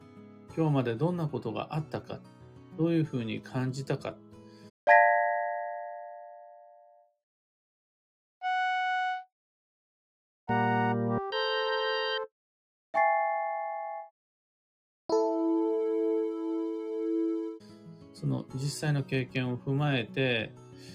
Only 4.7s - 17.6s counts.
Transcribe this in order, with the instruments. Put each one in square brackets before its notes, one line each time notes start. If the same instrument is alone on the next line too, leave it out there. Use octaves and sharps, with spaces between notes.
[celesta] D5 F5 A5 G#6 A#6 B6
[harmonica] F#5
[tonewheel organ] A#2 G3 A#3 [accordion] F#5 A#5
[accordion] G4
[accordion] A4 C5 [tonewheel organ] A#5 G6
[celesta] E5 G5 G#5 C#6 A6 C7
[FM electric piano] E4 A4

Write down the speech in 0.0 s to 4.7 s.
今日までどんなことがあったか、どういうふうに感じたか、